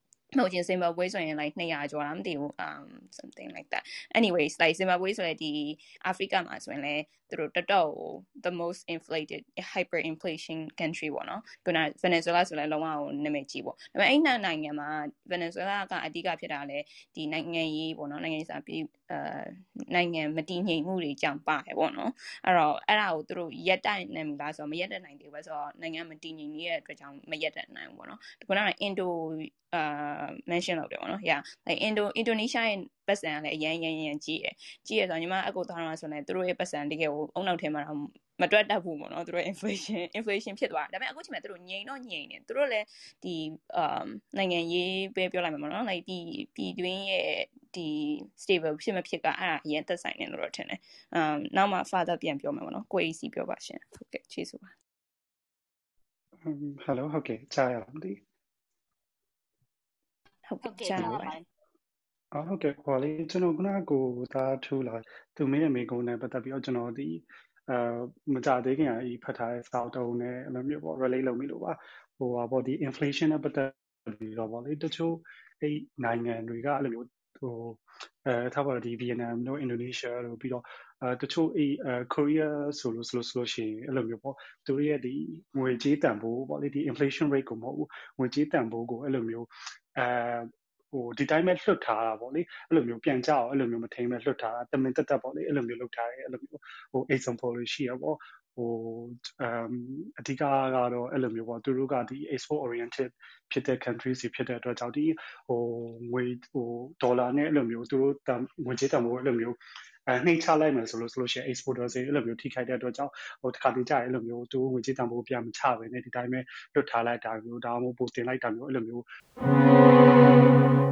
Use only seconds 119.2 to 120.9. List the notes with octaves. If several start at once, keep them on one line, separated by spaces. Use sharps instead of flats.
C#3 B3 C4